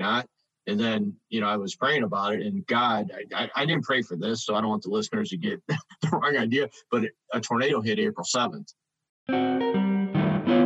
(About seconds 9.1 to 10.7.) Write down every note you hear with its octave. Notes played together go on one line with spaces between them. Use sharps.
C4 F#4
A#4
G3
D#3 F#3 G3 A3
B3 E4 F4 C#5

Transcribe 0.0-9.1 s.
not? And then, you know, I was praying about it, and God, I, I, didn't pray for this, so I don't want the listeners to get the wrong idea. But a tornado hit April 7th